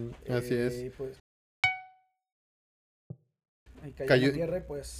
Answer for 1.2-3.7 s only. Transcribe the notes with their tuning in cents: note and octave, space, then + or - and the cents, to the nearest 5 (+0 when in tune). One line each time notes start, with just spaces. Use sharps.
F#5 +20